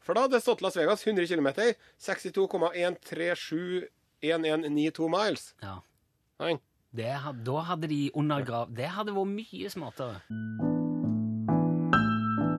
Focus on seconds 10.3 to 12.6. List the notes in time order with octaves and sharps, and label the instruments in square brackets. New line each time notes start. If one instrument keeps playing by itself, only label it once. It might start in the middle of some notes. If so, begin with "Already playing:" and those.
Already playing: [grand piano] A2 F#6
E3 B3 D4
A2
E3 B3 D4
A2 E6 G6
E3 B3 D4